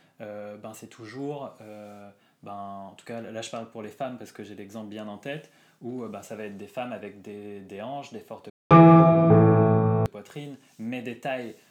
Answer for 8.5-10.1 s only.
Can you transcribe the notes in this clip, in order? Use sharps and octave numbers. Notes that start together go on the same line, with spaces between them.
E3 D6
E3
A2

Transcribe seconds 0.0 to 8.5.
ben, c'est toujours, ben, en tout cas là je parle pour les femmes parce que j'ai l'exemple bien en tête, où ben, ça va être des femmes avec des, des hanches, des fortes